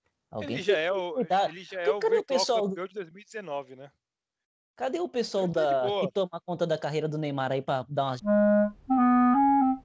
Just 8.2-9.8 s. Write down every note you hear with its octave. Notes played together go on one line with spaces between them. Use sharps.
G#3
C4
B3
C#4
C4